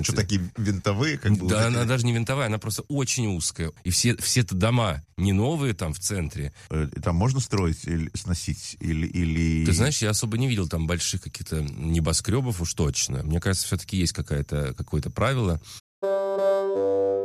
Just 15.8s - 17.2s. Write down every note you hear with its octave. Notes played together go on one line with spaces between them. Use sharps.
G3
G3
G2